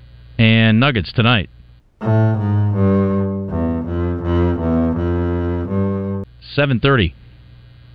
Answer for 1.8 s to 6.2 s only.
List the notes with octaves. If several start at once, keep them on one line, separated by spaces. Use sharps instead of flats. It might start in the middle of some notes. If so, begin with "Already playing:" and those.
A2
G#2
G2
E2
F2
F2
E2
F2
G2